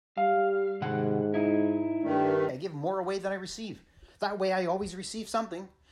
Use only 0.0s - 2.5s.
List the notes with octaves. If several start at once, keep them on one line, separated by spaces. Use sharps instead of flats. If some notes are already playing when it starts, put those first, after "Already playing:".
G3 F5
G#2 C3 D#3 F#5
D#4 E4
G2 D#3 A3 D4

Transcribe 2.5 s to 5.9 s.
I give more away than I receive. That way I always receive something